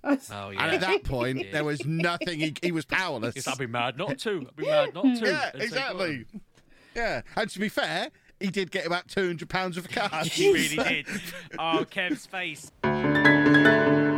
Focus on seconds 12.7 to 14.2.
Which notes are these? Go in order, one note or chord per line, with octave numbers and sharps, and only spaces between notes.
D2
D3
A6
D3 G#6 B6
D3
G#6
A3 F#6 A6
D3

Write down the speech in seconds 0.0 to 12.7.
Oh And at that point, there was nothing. He, he was powerless. Yes, I'd be mad not to. I'd be mad not to. yeah, And so, go on. exactly. Yeah, and to be fair, he did get about two hundred pounds of cards. He really did. Oh, Kev's face.